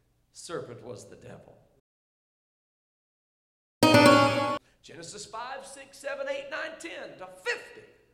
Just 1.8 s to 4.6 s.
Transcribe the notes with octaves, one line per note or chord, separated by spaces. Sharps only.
D#4
D4
C#4